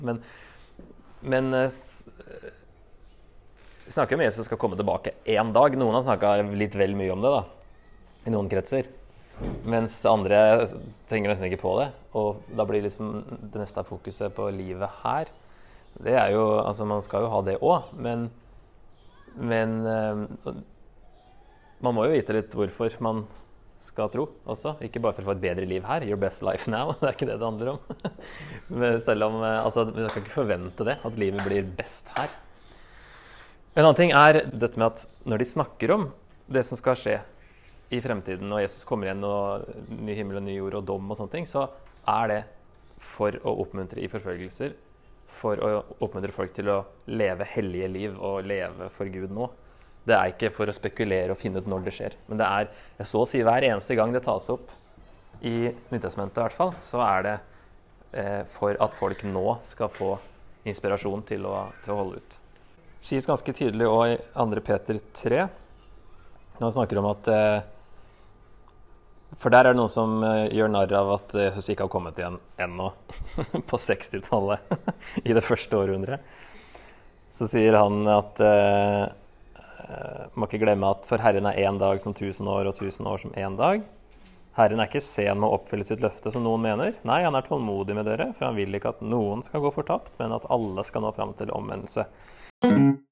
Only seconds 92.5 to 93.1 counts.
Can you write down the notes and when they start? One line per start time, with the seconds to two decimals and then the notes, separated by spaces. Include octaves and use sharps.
92.64 B3
92.70 G#2
92.76 C#3